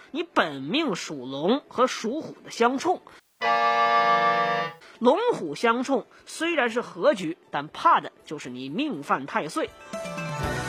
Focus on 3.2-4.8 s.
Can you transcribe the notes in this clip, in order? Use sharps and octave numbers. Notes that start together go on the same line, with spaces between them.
A#3 B4 D5 G#5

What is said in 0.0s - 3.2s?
你本命属龙和属虎的相冲，